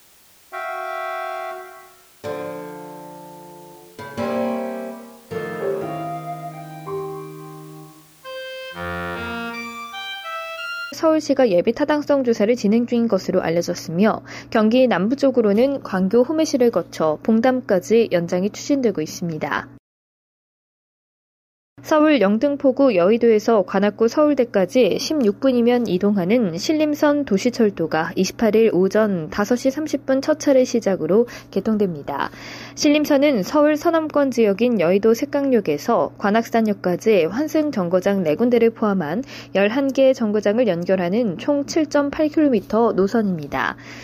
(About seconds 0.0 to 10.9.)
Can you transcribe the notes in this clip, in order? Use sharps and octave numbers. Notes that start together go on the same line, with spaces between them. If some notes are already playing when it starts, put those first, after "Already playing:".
F#4 E5 F5 G5
D3 F3
C#3
G3 A#3 C4 C#4 C5 E5
D#3 F3 A3 D#4 A4 A#4
G4 C5 C#5
D#3 C4 E4 F5
G5
G4 C6 C#6
C5
F2
A#3
D6
G5
E5
F6